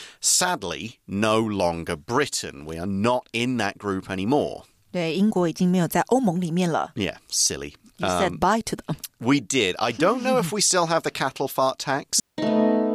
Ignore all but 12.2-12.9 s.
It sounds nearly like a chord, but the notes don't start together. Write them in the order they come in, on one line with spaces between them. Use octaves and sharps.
D#4 A3 B3